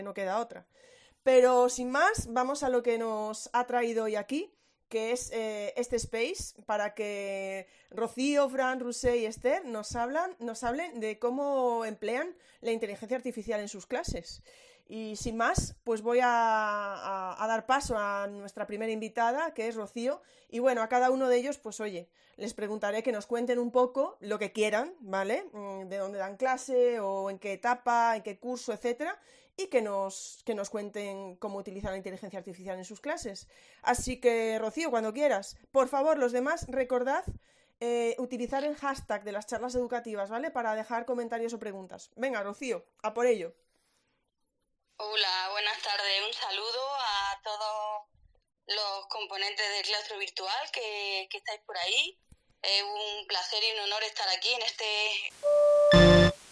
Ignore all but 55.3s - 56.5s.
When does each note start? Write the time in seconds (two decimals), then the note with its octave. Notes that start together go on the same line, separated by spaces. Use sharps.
55.45 D5
55.92 G1 F3 A6